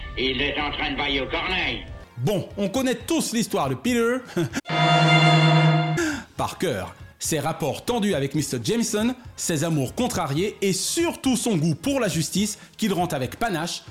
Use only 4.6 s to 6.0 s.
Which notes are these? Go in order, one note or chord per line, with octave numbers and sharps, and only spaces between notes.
D#3 E3 F5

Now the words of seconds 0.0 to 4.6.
Il est en train de bailler au corneille. Bon, on connaît tous l'histoire de Peter